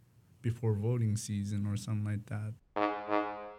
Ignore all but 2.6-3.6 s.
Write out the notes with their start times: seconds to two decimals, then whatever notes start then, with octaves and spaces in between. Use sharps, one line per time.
2.76 G#2
3.09 G#2